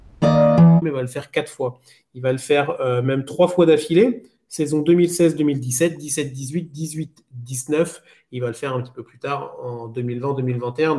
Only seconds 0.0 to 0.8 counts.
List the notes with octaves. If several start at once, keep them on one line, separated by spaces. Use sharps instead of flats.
D#3 A#3 D5 D#5
E3